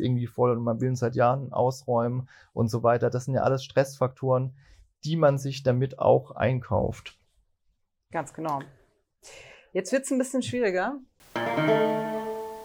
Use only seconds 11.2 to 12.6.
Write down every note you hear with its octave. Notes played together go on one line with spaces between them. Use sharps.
A#2
A#3
D#3
A3